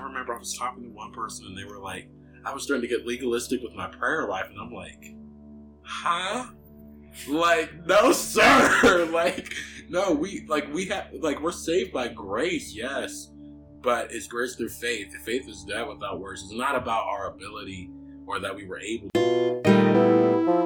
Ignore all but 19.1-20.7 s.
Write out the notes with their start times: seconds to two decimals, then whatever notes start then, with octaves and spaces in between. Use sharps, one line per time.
19.15 B2 F4
19.65 A#2 D#3 G3 A3 D#5
19.94 B3 E4
20.47 F3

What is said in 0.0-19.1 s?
remember I was talking to one person and they were like, I was starting to get legalistic with my prayer life, and I'm like, huh? Like, no, sir. like, no, we like we have like we're saved by grace, yes, but it's grace through faith. Faith is dead without works. It's not about our ability or that we were able